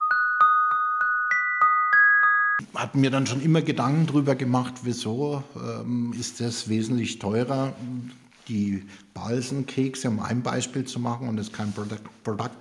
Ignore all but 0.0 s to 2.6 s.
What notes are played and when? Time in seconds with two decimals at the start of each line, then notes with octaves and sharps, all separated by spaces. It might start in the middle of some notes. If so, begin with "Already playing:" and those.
Already playing: D#6
0.11 F#6
0.41 D#6
0.71 D#6
1.01 F#6
1.31 B6
1.62 D#6
1.93 G#6
2.23 D#6